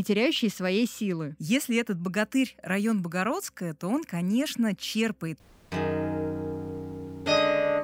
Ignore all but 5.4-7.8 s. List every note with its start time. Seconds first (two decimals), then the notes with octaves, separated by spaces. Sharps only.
5.72 F#2 D#3 G#4
7.26 D3 G#3 D4 D#5